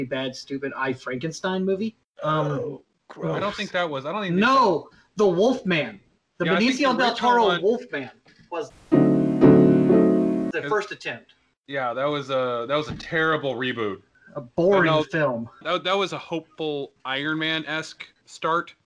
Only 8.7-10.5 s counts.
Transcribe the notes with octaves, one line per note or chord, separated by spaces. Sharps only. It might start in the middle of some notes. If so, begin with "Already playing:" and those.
D3 F#3 A3 C4 D#4
D3 F#3 A3 C4 D#4
F#3 A3 C4 D#4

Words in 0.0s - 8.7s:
bad, stupid I Frankenstein movie. Um, I don't think that was. I don't think no, the Wolfman, the Yeah, Benicio del Toro original one- Wolfman was